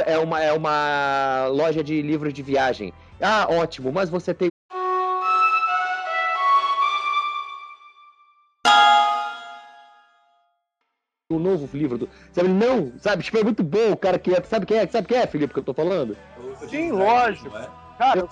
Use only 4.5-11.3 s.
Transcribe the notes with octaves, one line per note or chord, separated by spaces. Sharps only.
F#4
E6
F#5
E5
C#6
D6
F5 G#5 D#6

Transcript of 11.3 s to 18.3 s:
um novo livro do. Sabe, não, sabe, tipo, é muito bom o cara que é. Sabe quem é? Sabe quem é, Felipe, que eu tô falando? Sim, lógico. É? Cara, eu